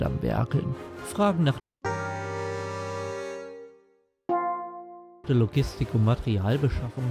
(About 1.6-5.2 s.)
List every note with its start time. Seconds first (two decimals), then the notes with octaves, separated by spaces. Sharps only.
1.85 G2 E3 G3 C#4 G4 A#4
4.29 F4